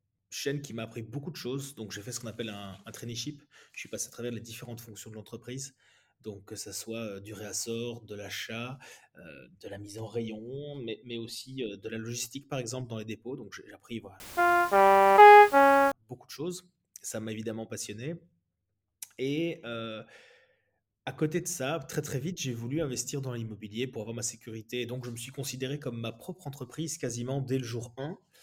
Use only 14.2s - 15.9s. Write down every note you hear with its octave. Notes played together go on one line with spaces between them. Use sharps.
F4
G3
G#4
C#4